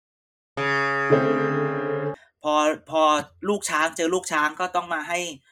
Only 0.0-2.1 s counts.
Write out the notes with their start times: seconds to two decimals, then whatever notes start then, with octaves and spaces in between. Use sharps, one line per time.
0.57 C#3
1.10 D3 A3 C4